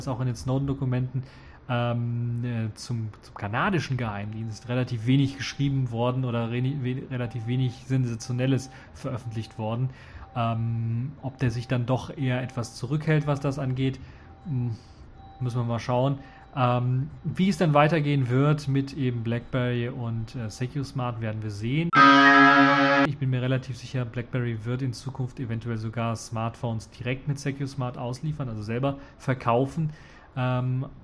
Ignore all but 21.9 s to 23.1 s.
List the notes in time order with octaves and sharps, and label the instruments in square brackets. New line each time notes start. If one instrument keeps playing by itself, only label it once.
[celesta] E6
[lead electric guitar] C#3 [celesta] D#6 G6
[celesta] G#6
A#6
E6 G#6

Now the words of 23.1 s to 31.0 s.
Ich bin mir relativ sicher, BlackBerry wird in Zukunft eventuell sogar Smartphones direkt mit SecuSmart ausliefern, also selber verkaufen ähm,